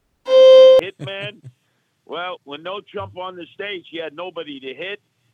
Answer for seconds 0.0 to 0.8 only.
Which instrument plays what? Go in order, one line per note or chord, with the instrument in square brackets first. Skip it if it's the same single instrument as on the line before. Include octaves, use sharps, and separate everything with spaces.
[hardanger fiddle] C5